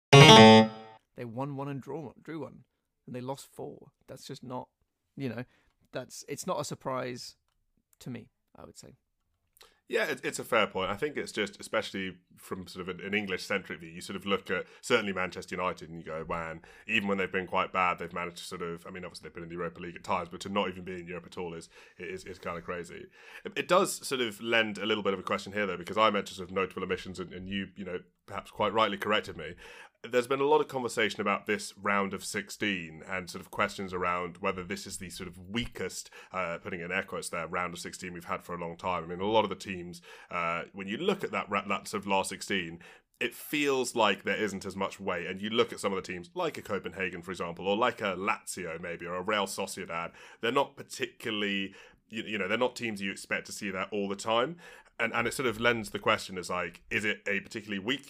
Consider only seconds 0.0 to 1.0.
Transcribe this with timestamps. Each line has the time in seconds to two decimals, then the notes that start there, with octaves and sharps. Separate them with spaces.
0.13 C#3
0.21 D#3
0.29 A3
0.36 A2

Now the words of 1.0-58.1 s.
They won one and draw drew one, and they lost four. That's just not, you know, that's it's not a surprise to me. I would say. Yeah, it's a fair point. I think it's just, especially from sort of an English centric view, you sort of look at certainly Manchester United and you go, man, even when they've been quite bad, they've managed to sort of, I mean, obviously they've been in the Europa League at times, but to not even be in Europe at all is is, is kind of crazy. It does sort of lend a little bit of a question here, though, because I mentioned sort of notable omissions and, and you, you know, perhaps quite rightly corrected me there's been a lot of conversation about this round of 16 and sort of questions around whether this is the sort of weakest, uh, putting in air quotes there, round of 16 we've had for a long time. I mean, a lot of the teams, uh, when you look at that, that sort of last 16, it feels like there isn't as much weight. And you look at some of the teams, like a Copenhagen, for example, or like a Lazio, maybe, or a Real Sociedad, they're not particularly you, you know they're not teams you expect to see that all the time. And and it sort of lends the question as like is it a particularly weak